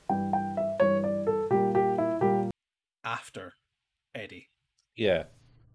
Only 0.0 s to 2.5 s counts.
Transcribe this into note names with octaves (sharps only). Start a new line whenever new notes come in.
G2 E3 G3 G5
G5
E5
G2 E3 G3 C#5
D5
A4
A#2 G3 A#3 G4
G4
E4
A#2 G3 A#3 G4